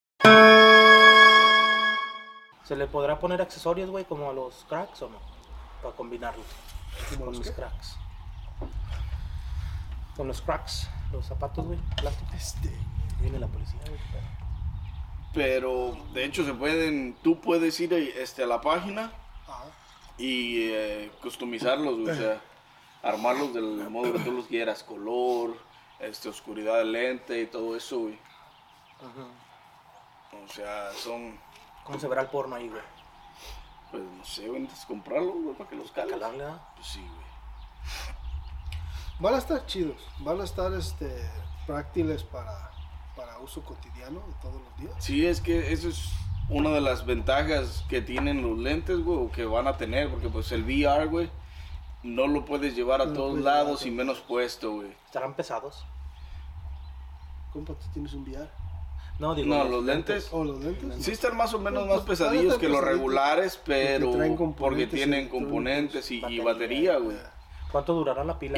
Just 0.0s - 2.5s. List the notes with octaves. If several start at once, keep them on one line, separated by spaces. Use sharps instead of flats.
A3 C#6 G#6